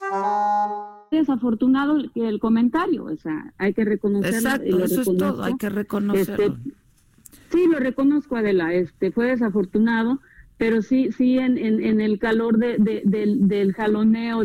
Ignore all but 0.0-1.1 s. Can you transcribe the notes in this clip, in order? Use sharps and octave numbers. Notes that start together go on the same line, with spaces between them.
G4
G3
G#3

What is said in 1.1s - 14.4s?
desafortunado el, el comentario, o sea, hay que reconocerlo. Exacto, eso es todo, hay que reconocerlo. Este, sí, lo reconozco, Adela, este, fue desafortunado, pero sí, sí, en, en, el calor de, del, del, jaloneo,